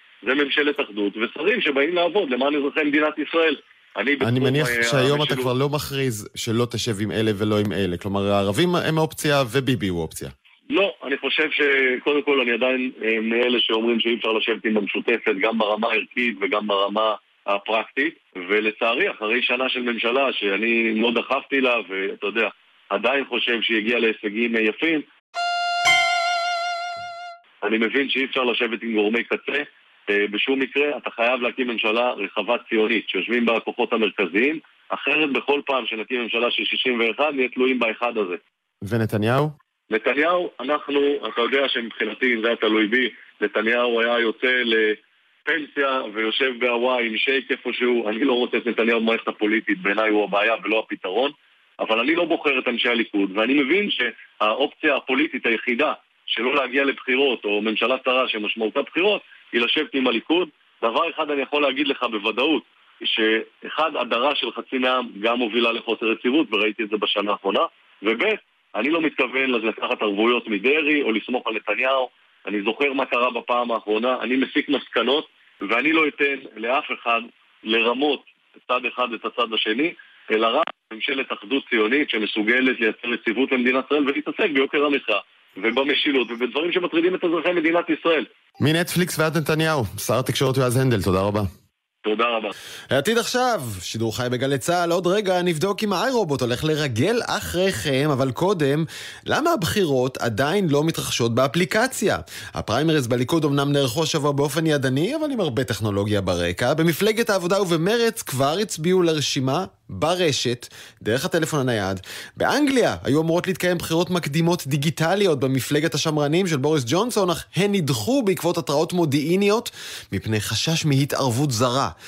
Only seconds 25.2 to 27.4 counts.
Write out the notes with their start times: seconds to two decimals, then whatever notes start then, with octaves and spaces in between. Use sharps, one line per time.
25.35 F5
25.85 F#5 C6